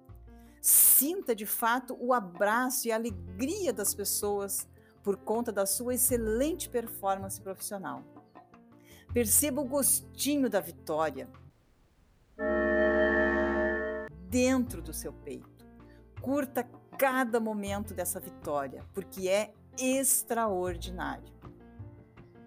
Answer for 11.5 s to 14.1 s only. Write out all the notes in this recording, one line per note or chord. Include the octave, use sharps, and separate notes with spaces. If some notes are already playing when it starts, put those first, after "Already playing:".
C#2 A3 C#4 A4 D#5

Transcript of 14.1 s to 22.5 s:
dentro do seu peito. Curta cada momento dessa vitória, porque é extraordinário.